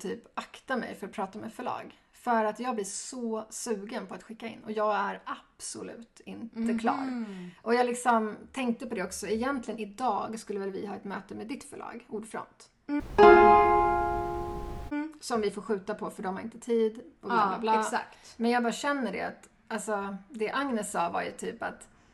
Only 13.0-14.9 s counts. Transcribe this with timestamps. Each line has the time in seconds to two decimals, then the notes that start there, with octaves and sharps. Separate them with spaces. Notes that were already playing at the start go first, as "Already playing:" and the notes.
13.18 F4 G#4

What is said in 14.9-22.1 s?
Som vi får skjuta på för de har inte tid och bla bla Ja, bla. exakt. Men jag bara känner det att, alltså det Agnes sa var ju typ att